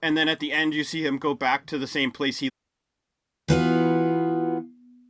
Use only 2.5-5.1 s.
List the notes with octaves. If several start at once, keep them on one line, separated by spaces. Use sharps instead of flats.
E3 B3 F4 F#4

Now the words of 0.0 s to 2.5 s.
and then at the end you see him go back to the same place he